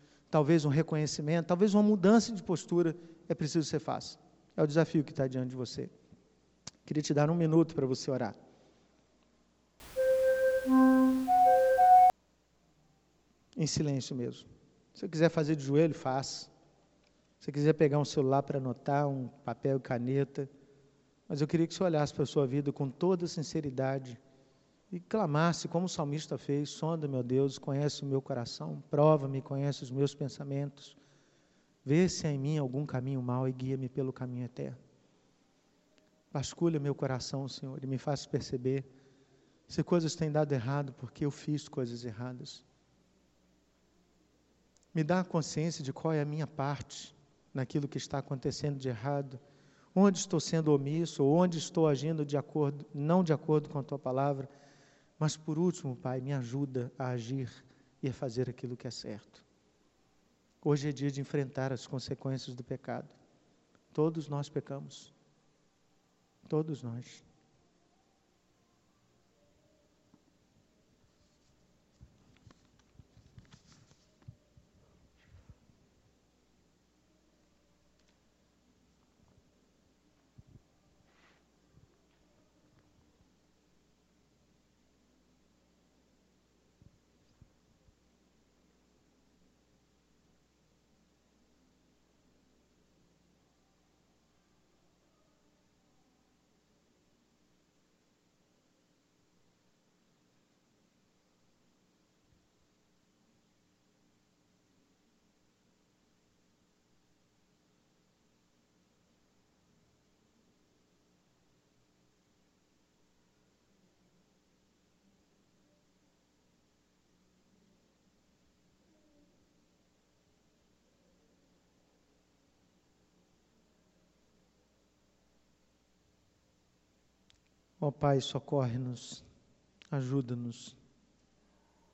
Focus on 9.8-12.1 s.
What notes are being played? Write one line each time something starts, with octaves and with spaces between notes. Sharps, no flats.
C5
C4
F#5
C5
F#5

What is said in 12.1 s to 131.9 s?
Em silêncio mesmo. Se você quiser fazer de joelho, faça. Se você quiser pegar um celular para anotar, um papel e caneta. Mas eu queria que você olhasse para a sua vida com toda sinceridade e clamasse, como o salmista fez: sonda, meu Deus, conhece o meu coração, prova-me, conhece os meus pensamentos, vê se há em mim algum caminho mau e guia-me pelo caminho eterno. Vasculha meu coração, Senhor, e me faça perceber se coisas têm dado errado porque eu fiz coisas erradas. Me dá a consciência de qual é a minha parte naquilo que está acontecendo de errado, onde estou sendo omisso, onde estou agindo de acordo, não de acordo com a tua palavra mas por último, Pai, me ajuda a agir e a fazer aquilo que é certo. Hoje é dia de enfrentar as consequências do pecado. Todos nós pecamos. Todos nós. Ó Pai, socorre-nos, ajuda-nos.